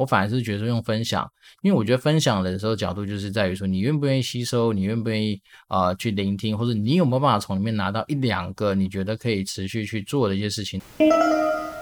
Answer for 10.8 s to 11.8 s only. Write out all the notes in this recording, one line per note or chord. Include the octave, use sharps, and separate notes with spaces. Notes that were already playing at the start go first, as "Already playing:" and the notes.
D#4
E5
F5
D#5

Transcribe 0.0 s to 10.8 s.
我反而是觉得用分享，因为我觉得分享的时候角度就是在于说你愿不愿意吸收，你愿不愿意啊、呃、去聆听，或者你有没有办法从里面拿到一两个你觉得可以持续去做的一些事情。